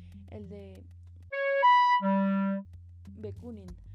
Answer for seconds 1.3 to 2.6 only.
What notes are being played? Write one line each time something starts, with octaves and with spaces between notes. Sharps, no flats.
C#5
B5
G3